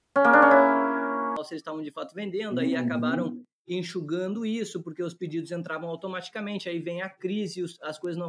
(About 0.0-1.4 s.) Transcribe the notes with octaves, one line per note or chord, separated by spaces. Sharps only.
C#4
A#3
D4
C#4
E4